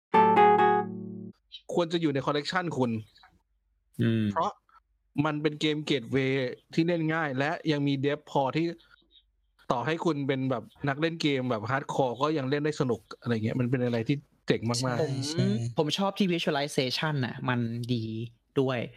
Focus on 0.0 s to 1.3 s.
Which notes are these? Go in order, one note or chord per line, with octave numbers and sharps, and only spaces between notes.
A2 F#3 G4 A4
F#4 G#4
F#4 G#4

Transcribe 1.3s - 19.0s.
ควรจะอยู่ในคอลเลกชันคุณอืมเพราะ มันเป็นเกม gateway ที่เล่นง่าย และยังมี depth พอที่ ต่อให้คุณเป็นแบบนักเล่นเกมแบบ hardcore ก็ยังเล่นได้สนุกอะไรเงี้ย มันเป็นอะไรที่ เจ๋งมากผมใช่ ผมชอบที่ visualization น่ะ มัน ดีด้วย